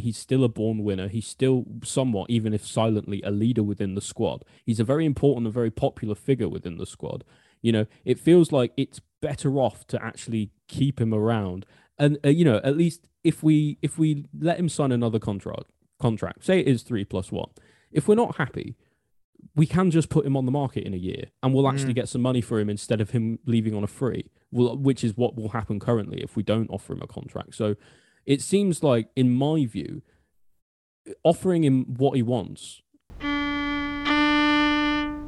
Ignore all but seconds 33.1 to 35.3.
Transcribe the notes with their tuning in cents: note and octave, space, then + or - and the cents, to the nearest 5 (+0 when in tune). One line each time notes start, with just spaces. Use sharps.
D4 -30
D4 +20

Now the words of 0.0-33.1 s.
He's still a born winner. He's still somewhat, even if silently, a leader within the squad. He's a very important and very popular figure within the squad. You know, it feels like it's better off to actually keep him around. And, uh, you know, at least if we, if we let him sign another contract, contract, say it is three plus one, if we're not happy, we can just put him on the market in a year and we'll actually mm. get some money for him instead of him leaving on a free, which is what will happen currently if we don't offer him a contract. So it seems like, in my view, offering him what he wants